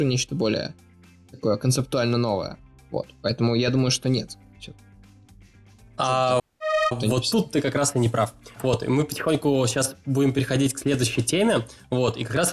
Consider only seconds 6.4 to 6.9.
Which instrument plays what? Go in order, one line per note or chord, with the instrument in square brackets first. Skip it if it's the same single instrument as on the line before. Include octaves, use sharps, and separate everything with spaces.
[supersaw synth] D#5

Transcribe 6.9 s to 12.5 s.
вот тут ты как раз и не прав. Вот, и мы потихоньку сейчас будем переходить к следующей теме, вот, и как раз